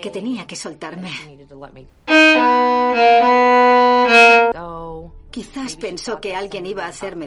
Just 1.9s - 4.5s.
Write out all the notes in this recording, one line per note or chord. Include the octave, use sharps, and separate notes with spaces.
D#4
B3
A#3
B3
A#3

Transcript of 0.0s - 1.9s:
que tenía que soltarme.